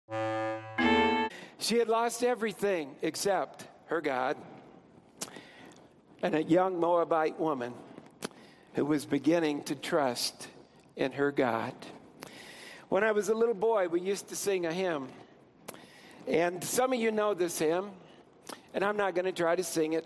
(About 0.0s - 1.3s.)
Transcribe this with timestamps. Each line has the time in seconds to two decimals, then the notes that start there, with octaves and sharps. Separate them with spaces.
0.11 A2
0.78 E2 A#3 B3 E4 A4